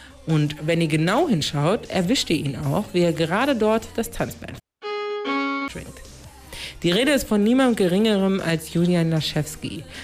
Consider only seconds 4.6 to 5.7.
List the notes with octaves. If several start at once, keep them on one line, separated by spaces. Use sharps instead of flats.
G#4
C#4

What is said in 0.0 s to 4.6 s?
Und wenn ihr genau hinschaut, erwischt ihr ihn auch, wie er gerade dort das Tanzbein